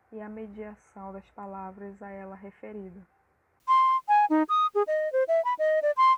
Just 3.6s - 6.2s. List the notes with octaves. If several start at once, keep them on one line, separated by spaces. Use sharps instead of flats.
C6
G#5
D#4
D#6
G#4
D#5
C5
E5
B5
D#5
D5
C6